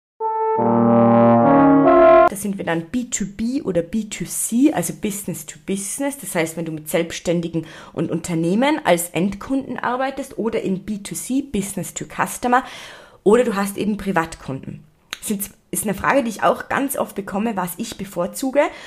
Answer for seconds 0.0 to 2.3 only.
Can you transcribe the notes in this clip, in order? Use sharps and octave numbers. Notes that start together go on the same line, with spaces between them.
A4
A#2 G3
D#3 C#4
F4 E5